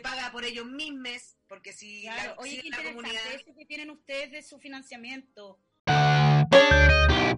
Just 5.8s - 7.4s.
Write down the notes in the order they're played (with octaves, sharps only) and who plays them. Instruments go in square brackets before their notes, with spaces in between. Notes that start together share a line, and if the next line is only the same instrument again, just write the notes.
[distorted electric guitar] D2 F#5
[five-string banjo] C#4 G#4 C#5 [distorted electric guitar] D4
[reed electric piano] D2 G6
[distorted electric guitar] D#5
B1 G4